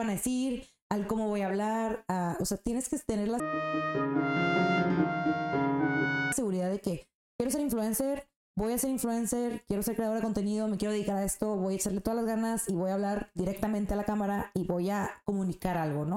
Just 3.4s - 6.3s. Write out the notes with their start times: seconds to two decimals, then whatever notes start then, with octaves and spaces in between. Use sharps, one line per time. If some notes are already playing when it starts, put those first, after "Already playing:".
Already playing: D#3 D#5
3.53 D#3
3.73 D#3
3.95 C#3
4.15 D#3 F5
4.36 F3
4.56 F#3
4.77 F3
4.90 F3
4.98 D#3 F5
5.26 D#3
5.53 C#3
5.80 D#3 F#5
5.96 D#3
6.01 C#3